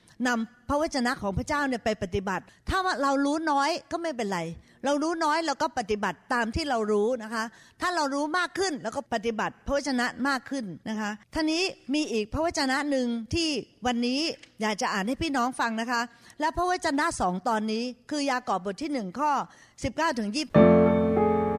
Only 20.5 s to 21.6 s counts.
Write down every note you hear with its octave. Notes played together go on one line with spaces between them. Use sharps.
F2 F3 A3 D5
A4
G#4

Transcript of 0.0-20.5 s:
นำพระวจนะของพระเจ้าเนี่ยไปปฏิบัติ ถ้าว่าเรารู้น้อยก็ไม่เป็นไรเรารู้น้อยเราก็ปฏิบัติตามที่เรารู้นะคะถ้าเรารู้มากขึ้นแล้วก็ปฏิบัติพระวจนะมากขึ้นนะคะท่านี้มีอีกพระวจนะหนึ่งที่วันนี้อยากจะอ่านให้พี่น้องฟังนะคะและพระวจนะสองตอนนี้ คือยากอบบทที่หนึ่งข้อ 19ถึง